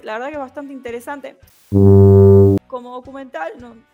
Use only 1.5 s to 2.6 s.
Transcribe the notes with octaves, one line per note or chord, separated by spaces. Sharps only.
G2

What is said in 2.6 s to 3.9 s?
Como documental, no,